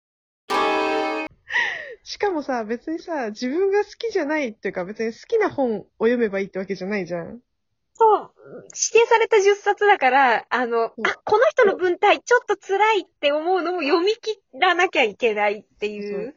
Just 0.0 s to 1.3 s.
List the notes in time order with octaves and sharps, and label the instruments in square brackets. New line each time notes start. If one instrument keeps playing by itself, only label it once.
[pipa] G#3 A3 C#4 [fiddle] D#4 [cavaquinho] G4 B5 [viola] A4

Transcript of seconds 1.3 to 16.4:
しかもさ、別にさ、自分が好きじゃないっていうか、別に好きな本を読めばいいってわけじゃないじゃん。そう、指定された10冊だから、あの、あ、この人の文体ちょっと辛いって思うのも読み切らなきゃいけないっていう。